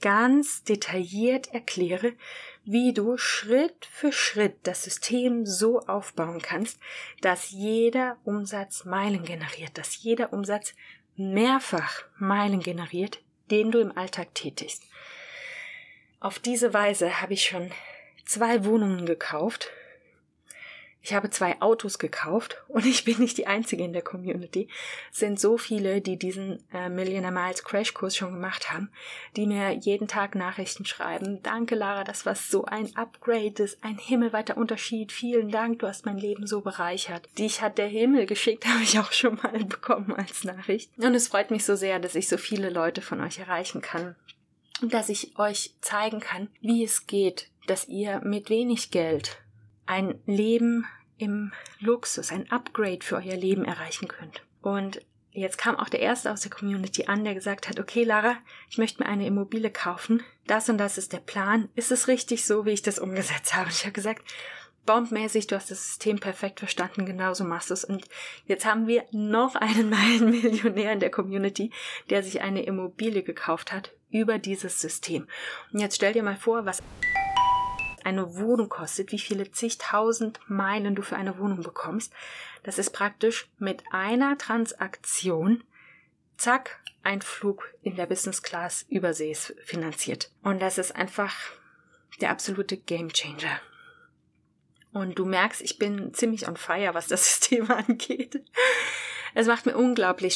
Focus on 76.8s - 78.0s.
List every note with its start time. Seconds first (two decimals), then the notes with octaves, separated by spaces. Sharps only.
77.03 B6
77.15 G5
77.37 B5
77.79 E7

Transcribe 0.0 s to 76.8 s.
ganz detailliert erkläre, wie du Schritt für Schritt das System so aufbauen kannst, dass jeder Umsatz Meilen generiert, dass jeder Umsatz mehrfach Meilen generiert, den du im Alltag tätigst. Auf diese Weise habe ich schon zwei Wohnungen gekauft ich habe zwei Autos gekauft und ich bin nicht die einzige in der Community. Es sind so viele, die diesen äh, Millionaire Miles Crashkurs schon gemacht haben, die mir jeden Tag Nachrichten schreiben. Danke, Lara, das war so ein Upgrade, das ist ein himmelweiter Unterschied. Vielen Dank, du hast mein Leben so bereichert. Dich hat der Himmel geschickt, habe ich auch schon mal bekommen als Nachricht. Und es freut mich so sehr, dass ich so viele Leute von euch erreichen kann. Und dass ich euch zeigen kann, wie es geht, dass ihr mit wenig Geld ein Leben im Luxus, ein Upgrade für euer Leben erreichen könnt. Und jetzt kam auch der erste aus der Community an, der gesagt hat, okay, Lara, ich möchte mir eine Immobilie kaufen. Das und das ist der Plan. Ist es richtig so, wie ich das umgesetzt habe? Ich habe gesagt, bombmäßig, du hast das System perfekt verstanden, genauso machst du es. Und jetzt haben wir noch einen Meilenmillionär in der Community, der sich eine Immobilie gekauft hat über dieses System. Und jetzt stell dir mal vor, was